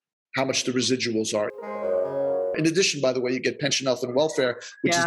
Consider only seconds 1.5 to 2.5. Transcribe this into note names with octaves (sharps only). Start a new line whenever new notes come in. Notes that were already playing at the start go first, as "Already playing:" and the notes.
Already playing: G#4 C5
A#4
G#3 C5
C#5
F#2 C5 D#5
C#3
F#5
F#2 C#5 F5